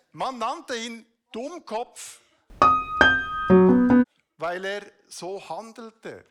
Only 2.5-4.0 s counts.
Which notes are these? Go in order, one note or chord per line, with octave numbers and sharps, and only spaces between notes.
D#6
G6
F#3
B3
B3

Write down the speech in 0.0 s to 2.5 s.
Man nannte ihn Dummkopf,